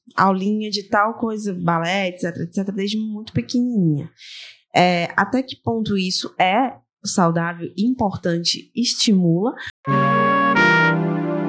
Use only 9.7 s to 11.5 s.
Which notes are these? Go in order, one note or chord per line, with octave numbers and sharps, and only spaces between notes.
C#3 G3 A#3 C#5
E3 G3 D4 F4 A#4